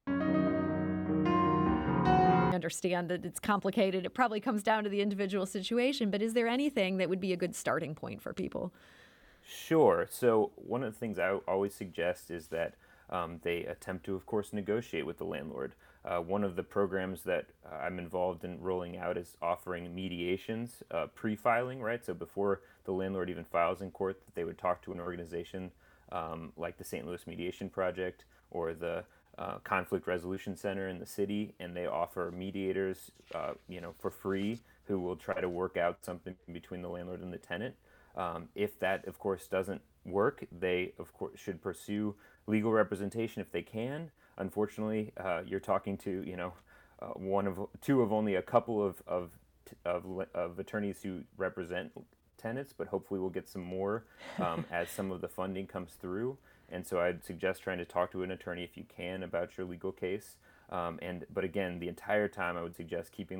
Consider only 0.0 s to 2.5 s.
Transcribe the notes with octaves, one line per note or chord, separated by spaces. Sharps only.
F#2 C#4
D#4
D#3 F#3
D#4
F#2 D#4
D#3 F#3
F#2
D#3 F#3
F#2 F4
D#3 F#3
D#2
C#3 F3
D#2 F#4
C#3 F3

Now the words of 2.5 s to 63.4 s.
understand that it's complicated. It probably comes down to the individual situation, but is there anything that would be a good starting point for people? Sure. So one of the things I always suggest is that um, they attempt to, of course, negotiate with the landlord. Uh, one of the programs that uh, I'm involved in rolling out is offering mediations, uh, pre-filing, right? So before the landlord even files in court, they would talk to an organization um, like the St. Louis Mediation Project or the uh, Conflict Resolution Center in the city, and they offer mediators, uh, you know, for free who will try to work out something between the landlord and the tenant. Um, if that, of course, doesn't work, they of course should pursue legal representation if they can. Unfortunately, uh, you're talking to you know uh, one of two of only a couple of of, of, of attorneys who represent tenants, but hopefully we'll get some more um, as some of the funding comes through. And so I'd suggest trying to talk to an attorney if you can about your legal case. Um, and but again, the entire time I would suggest keeping